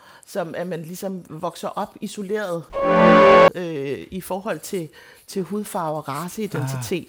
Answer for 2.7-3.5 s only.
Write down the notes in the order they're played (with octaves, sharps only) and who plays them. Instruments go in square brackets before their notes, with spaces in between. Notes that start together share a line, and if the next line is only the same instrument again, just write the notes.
[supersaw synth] F3 A3 D4 G4 B4 [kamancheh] C#5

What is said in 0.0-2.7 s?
Som at man ligesom vokser op isoleret